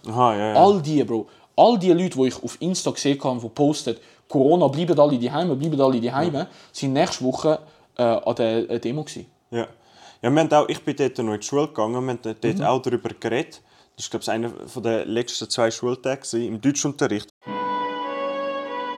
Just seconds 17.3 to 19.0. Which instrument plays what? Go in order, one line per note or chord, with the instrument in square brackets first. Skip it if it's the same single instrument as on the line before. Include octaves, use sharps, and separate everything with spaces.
[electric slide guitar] B2 A3 D4 G#4 [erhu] B4
[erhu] C#5
B4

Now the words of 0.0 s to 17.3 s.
Aha, ja, ja. All die, Bro. All die Leute, die ich auf Insta gesehen habe, die posten, Corona, bleiben alle daheim, bleiben alle daheim, sind nächste Woche äh, an der äh, Demo gewesen. Ja. Ja, wir haben auch, ich bin dort noch in die Schule gegangen, wir haben dort Mhm. auch darüber geredet. Das war, glaube ich, einer der letzten zwei Schultage im Deutschunterricht.